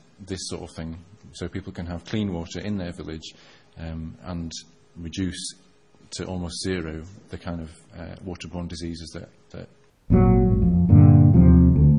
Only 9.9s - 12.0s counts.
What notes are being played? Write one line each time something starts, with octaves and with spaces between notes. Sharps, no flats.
G#1 A#2 D3 F#3
G#1
F2
G2 A#2 D3
D#2 C3 F3
D2